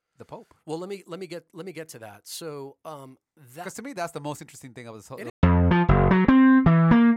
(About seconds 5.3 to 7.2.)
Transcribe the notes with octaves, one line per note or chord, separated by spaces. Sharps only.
F2
F3
F#1
F#3
C4
E3
A#3